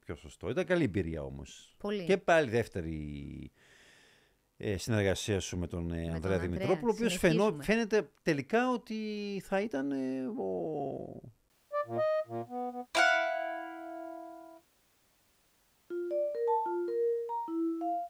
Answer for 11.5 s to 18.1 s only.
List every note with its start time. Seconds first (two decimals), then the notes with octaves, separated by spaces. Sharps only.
11.73 D5
11.86 A#2
11.97 D#5
12.27 A#2
12.49 B3
12.71 B3
12.95 E4 F5 F#5
15.90 F4
16.11 D5
16.35 A#4
16.48 A5
16.66 F4
16.88 A#4
17.29 A#5
17.48 E4
17.81 F5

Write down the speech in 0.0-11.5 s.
πιο σωστό. Ήταν καλή εμπειρία όμως. Πολύ. Και πάλι δεύτερη ε, συνεργασία σου με τον ε, τον Ανδρέα Ανδρέα. Δημητρόπουλο, ο οποίος Συνεχίζουμε. φαίνεται τελικά ότι θα ήταν ε, ο,